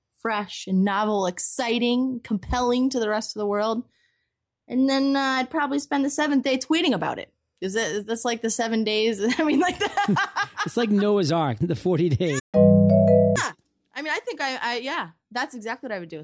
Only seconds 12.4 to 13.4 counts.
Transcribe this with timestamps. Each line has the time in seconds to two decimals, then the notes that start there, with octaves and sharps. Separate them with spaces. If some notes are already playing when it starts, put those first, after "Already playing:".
12.54 G#2 E3 G3 B4 D#5
12.90 C#5 E5
13.07 B4 D#5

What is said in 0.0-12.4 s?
fresh and novel, exciting, compelling to the rest of the world. And then uh, I'd probably spend the seventh day tweeting about it. Is, it, is this like the seven days? I mean, like that. it's like Noah's Ark, the 40 days.